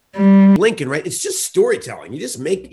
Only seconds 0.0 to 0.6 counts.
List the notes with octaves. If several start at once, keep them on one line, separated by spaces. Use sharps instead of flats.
G3